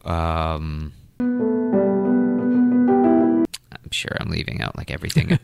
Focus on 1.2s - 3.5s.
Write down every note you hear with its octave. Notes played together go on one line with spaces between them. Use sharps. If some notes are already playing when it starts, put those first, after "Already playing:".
Already playing: B3
A3
G3
B3
B3
B3
B3
G4
E4
E4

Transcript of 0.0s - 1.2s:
Um,